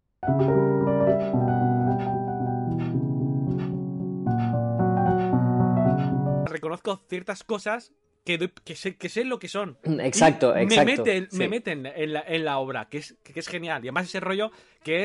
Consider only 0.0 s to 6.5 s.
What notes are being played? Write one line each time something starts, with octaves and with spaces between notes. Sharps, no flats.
F#5
C#3 E5
G4
A#4
G3
G3
D5
D5
G3 E5
B2
G5
F#5
B2
F#5
G3 G5
G5
G3
F#5
B2
G5
E3
C#3
C#3
F#3
F#3
F#3
A#2 F#5
A#2 D5
F#3 F#5
G5
F#3 F#5
B2
F#3
E5
C#3 F#5
C#3
D5